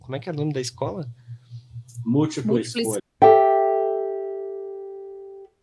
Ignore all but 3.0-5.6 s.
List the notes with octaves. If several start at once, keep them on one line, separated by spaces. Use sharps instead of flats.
G4 A4 E5 G5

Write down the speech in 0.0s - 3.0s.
Como é que é o nome da escola? Múltipla, Múltipla escolha.